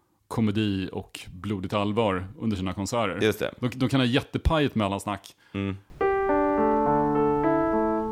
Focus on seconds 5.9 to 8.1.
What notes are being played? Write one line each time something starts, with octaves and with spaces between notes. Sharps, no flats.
G4
D4
A3
D3
A4
E4
A3